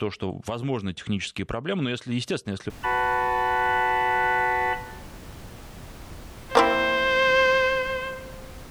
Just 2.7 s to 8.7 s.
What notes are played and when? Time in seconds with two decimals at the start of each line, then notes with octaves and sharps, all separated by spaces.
2.83 F#4 B4 A5 B5
6.55 A#3 C4 E4 C5